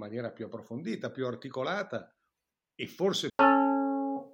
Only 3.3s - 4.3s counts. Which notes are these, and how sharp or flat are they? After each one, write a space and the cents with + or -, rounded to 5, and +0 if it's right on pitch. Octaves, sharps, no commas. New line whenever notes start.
C#4 -20 A4 +0